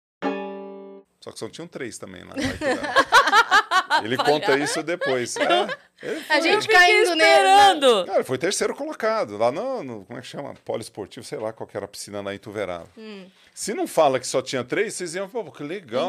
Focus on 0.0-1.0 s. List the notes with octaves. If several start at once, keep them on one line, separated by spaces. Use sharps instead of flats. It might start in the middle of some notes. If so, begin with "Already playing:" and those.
G3 C#4 A4 C#5 G#5